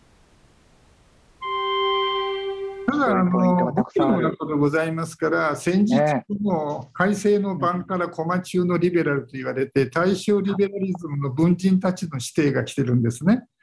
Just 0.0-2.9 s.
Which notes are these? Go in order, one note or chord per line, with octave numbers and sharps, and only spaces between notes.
G4 C6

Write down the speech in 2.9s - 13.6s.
ただ、あの、仏教の学校でございますから、先日の改正の版からコマ中のリベラルと言われて、大正リベラリズムの文人たちの指定が来てるんですね。